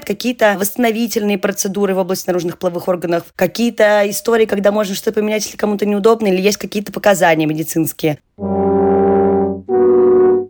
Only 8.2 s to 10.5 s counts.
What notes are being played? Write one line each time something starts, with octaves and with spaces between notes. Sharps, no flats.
F#2 G3
G2 A#3 B3 F#4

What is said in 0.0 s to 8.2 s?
какие-то восстановительные процедуры в области наружных половых органов, какие-то истории, когда можно что-то поменять, если кому-то неудобно, или есть какие-то показания медицинские.